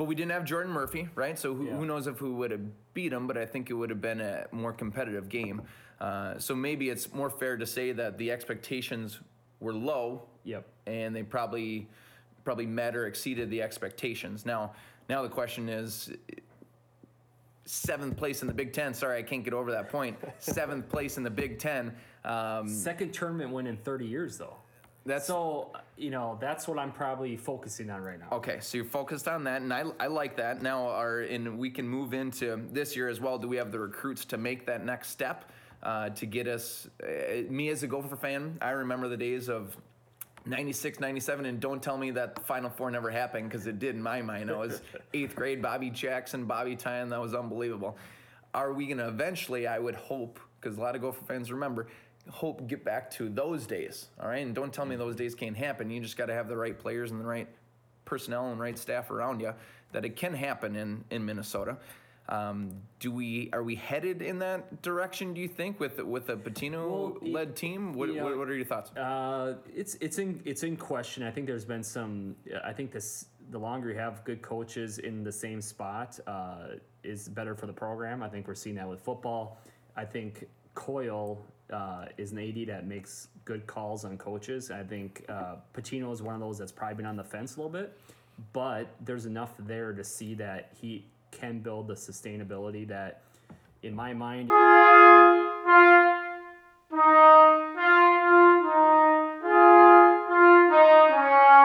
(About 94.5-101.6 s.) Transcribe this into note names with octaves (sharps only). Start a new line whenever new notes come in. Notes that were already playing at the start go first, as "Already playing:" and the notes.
Already playing: F4 G#4
F4
D#4
F4
F4
D#4
F4 G#4
F4
D#4
C#4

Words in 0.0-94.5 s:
we didn't have Jordan Murphy, right? So who, yeah. who knows if who would have beat him? But I think it would have been a more competitive game. Uh, so maybe it's more fair to say that the expectations were low. Yep. And they probably probably met or exceeded the expectations. Now, now the question is seventh place in the Big Ten. Sorry, I can't get over that point. seventh place in the Big Ten. Um, Second tournament win in 30 years, though. That's so you know that's what I'm probably focusing on right now. Okay, so you're focused on that, and I, I like that. Now, our and we can move into this year as well. Do we have the recruits to make that next step uh, to get us? Uh, me as a Gopher fan, I remember the days of 96, 97, and don't tell me that the Final Four never happened because it did in my mind. I was eighth grade, Bobby Jackson, Bobby Tyne, that was unbelievable. Are we going to eventually, I would hope, because a lot of Gopher fans remember, hope get back to those days, all right? And don't tell me mm. those days can't happen. You just got to have the right players and the right personnel and right staff around you that it can happen in, in Minnesota. Um, do we are we headed in that direction? Do you think with with a Pitino led team? What, what, what are your thoughts? Uh, it's it's in it's in question. I think there's been some. I think this the longer you have good coaches in the same spot uh, is better for the program. I think we're seeing that with football. I think Coyle uh, is an AD that makes good calls on coaches. I think uh, Pitino is one of those that's probably been on the fence a little bit, but there's enough there to see that he can build the sustainability that in my mind